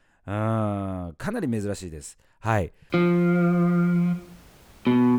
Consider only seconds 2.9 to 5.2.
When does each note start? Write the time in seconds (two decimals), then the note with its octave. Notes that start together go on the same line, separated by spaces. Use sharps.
2.94 F3
4.87 B2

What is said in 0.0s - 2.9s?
うん、かなり珍しいです。はい。